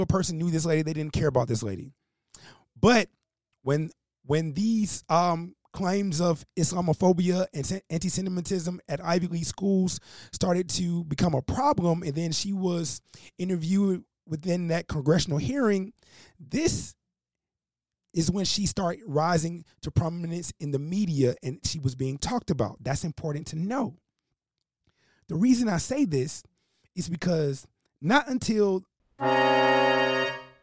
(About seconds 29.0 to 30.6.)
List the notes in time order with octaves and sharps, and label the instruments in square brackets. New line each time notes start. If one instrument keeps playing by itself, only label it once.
[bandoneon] C3 [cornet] C#4 [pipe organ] C#5 D#5 A#5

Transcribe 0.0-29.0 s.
person knew this lady. They didn't care about this lady. But when when these um, claims of Islamophobia and anti-Semitism at Ivy League schools started to become a problem, and then she was interviewed within that congressional hearing, this is when she started rising to prominence in the media and she was being talked about. That's important to know. The reason I say this is because not until